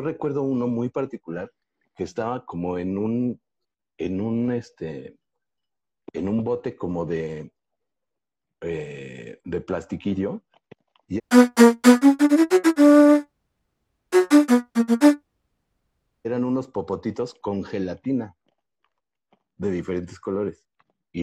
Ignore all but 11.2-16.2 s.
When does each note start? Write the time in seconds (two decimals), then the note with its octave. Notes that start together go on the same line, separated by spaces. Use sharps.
11.32 B3
11.58 A#3
11.85 B3
12.02 C#4
12.20 D4
12.30 D4
12.37 E4
12.51 F#4
12.64 E4
12.77 D4
14.13 F#4
14.31 D4
14.49 B3
14.76 A#3
14.88 A#3
15.01 D4